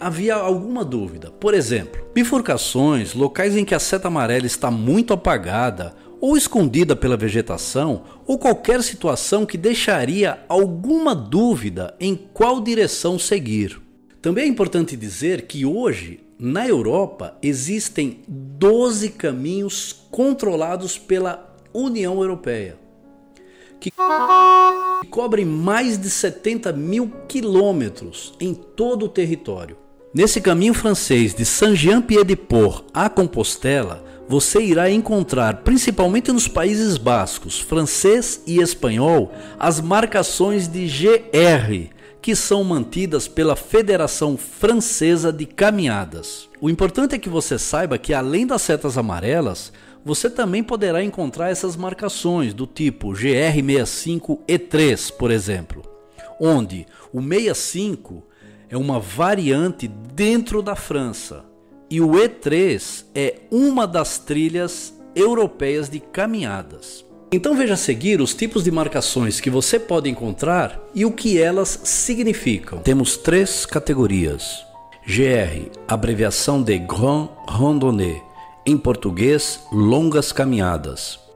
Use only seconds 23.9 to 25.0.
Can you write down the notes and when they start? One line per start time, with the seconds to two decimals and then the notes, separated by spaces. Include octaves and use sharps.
23.99 F#4
24.08 D#4
24.18 B3
24.28 F#4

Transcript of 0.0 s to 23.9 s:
havia alguma dúvida. Por exemplo, bifurcações, locais em que a seta amarela está muito apagada ou escondida pela vegetação, ou qualquer situação que deixaria alguma dúvida em qual direção seguir. Também é importante dizer que hoje, na Europa, existem 12 caminhos controlados pela União Europeia que